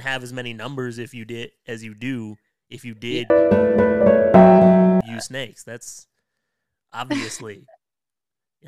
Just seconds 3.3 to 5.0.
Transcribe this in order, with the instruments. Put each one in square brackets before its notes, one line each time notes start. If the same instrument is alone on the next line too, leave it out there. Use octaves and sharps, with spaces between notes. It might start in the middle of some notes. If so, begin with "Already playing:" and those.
Already playing: [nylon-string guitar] E4 [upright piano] B4 D5
[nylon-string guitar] A3 [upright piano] B4
[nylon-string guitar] A3 [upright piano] B4
[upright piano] D5
[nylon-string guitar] A3 [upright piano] C#5
[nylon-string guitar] F#3 [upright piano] E5 G5
[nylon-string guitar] F#3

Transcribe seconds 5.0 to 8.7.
yeah. use snakes. That's obviously, you